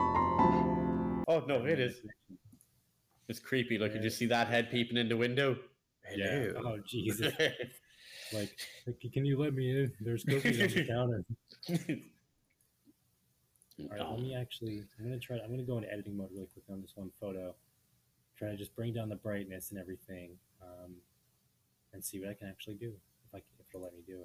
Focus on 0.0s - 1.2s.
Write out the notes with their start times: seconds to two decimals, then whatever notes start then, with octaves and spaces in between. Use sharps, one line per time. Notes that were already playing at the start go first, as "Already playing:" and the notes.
Already playing: F1 F3 A5 B5 C#6
0.15 A#5 C6
0.39 D2 C3 F3 A5 B5